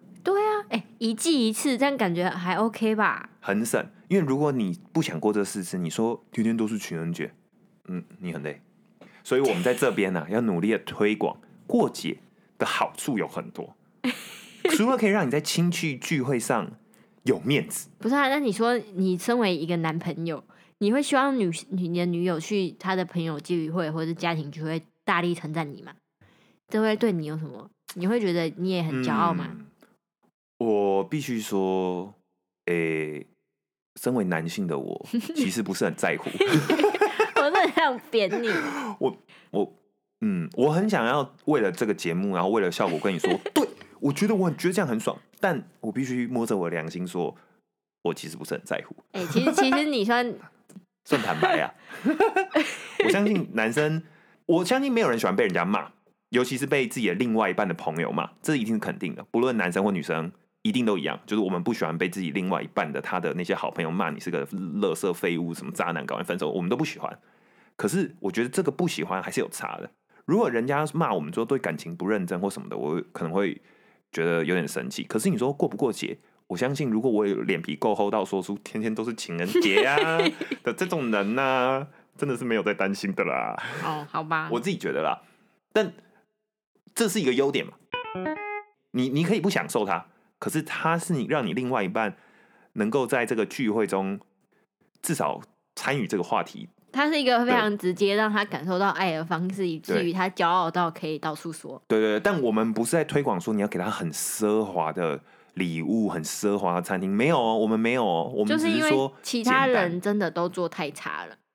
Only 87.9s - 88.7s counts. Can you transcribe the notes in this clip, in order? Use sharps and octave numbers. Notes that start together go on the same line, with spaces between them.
B4
A4
F#3
D#4
G#4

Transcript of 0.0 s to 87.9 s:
对啊，哎、一季一次，这样感觉还 OK 吧？很省。因为如果你不想过这四次，你说天天都是情人节，嗯，你很累。所以我们在这边呢、要努力的推广过节的好处有很多，除了可以让你在亲戚聚会上有面子，不是啊，那你说你身为一个男朋友，你会希望女你的女友去她的朋友聚会或者是家庭聚会大力称赞你吗？这会对你有什么？你会觉得你也很骄傲吗？嗯我必须说，诶、身为男性的我， 其实不是很在乎。我真的很想扁你。我我嗯，我很想要为了这个节目，然后为了效果跟你说，对我觉得我很觉得这样很爽，但我必须摸着我的良心说，我其实不是很在乎，哎、其实其实你算算坦白啊。我相信男生，我相信没有人喜欢被人家骂，尤其是被自己的另外一半的朋友骂，这一定是肯定的，不论男生或女生。一定都一样，就是我们不喜欢被自己另外一半的他的那些好朋友骂你是个垃圾废物、什么渣男，搞完分手，我们都不喜欢。可是我觉得这个不喜欢还是有差的。如果人家骂我们说对感情不认真或什么的，我可能会觉得有点生气。可是你说过不过节，我相信如果我有脸皮够厚到说出天天都是情人节啊的这种人呢、真的是没有在担心的啦。哦，好吧，我自己觉得啦，但这是一个优点嘛，